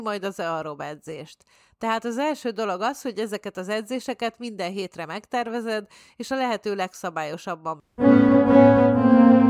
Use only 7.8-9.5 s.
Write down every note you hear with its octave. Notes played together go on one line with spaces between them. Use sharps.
A2 B3 C#4
A2 B3 C#4
A2 A#3 C4